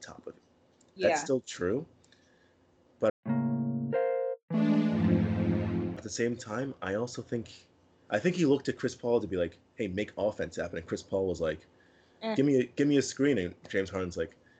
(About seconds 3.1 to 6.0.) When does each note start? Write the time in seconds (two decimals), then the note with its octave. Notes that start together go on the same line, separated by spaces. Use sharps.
3.26 A2 C#3 A#3
3.93 A#4 C5 F5
4.50 E3 G#3 A3 D4
4.88 F2 G#2 F3